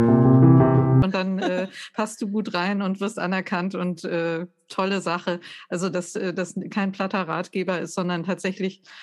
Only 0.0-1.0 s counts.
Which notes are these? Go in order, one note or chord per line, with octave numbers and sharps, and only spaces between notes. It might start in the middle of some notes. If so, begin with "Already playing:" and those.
Already playing: A#2
C3
C3
E3
C3
C3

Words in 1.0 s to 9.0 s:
und dann äh, passt du gut rein und wirst anerkannt und äh, tolle Sache. Also, dass äh, das kein platter Ratgeber ist, sondern tatsächlich